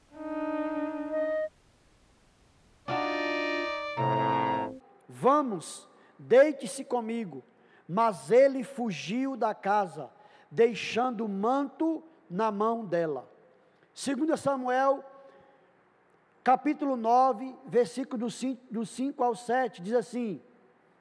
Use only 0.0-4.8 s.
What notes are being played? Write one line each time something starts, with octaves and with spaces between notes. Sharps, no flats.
D4 D#4
D#5
D4 D#4 F4 F#4 D5
A#1 A2 C3 A#5